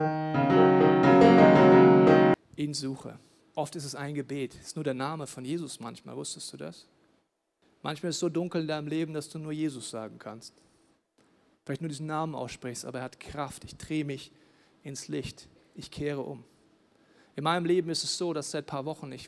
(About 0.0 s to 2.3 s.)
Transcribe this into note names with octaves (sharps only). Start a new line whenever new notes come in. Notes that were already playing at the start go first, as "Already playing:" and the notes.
Already playing: D#3
C#3
F#3
D#3
D#3
C#3 F#3
F#3 A#3
D#3 G#3
C#3 F#3
C#3 F#3
D#3